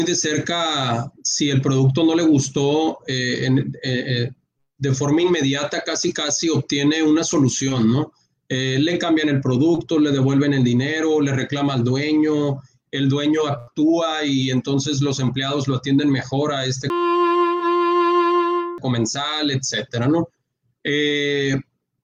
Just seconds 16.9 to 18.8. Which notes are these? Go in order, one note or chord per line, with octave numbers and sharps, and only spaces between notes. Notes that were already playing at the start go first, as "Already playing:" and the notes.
Already playing: F4
F4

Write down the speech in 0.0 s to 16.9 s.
de cerca si el producto no le gustó, eh, eh, de forma inmediata, casi casi obtiene una solución, ¿no? le cambian el producto, le devuelven el dinero, le reclama al dueño, el dueño actúa y entonces los empleados lo atienden mejor a este